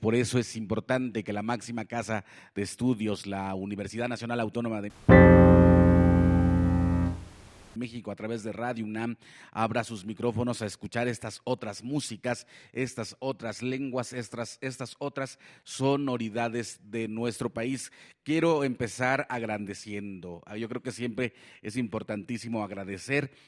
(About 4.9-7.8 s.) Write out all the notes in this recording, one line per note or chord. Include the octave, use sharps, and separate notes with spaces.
B1 F2 G4 C5 A6 B6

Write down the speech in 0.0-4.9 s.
Por eso es importante que la máxima casa de estudios, la Universidad Nacional Autónoma de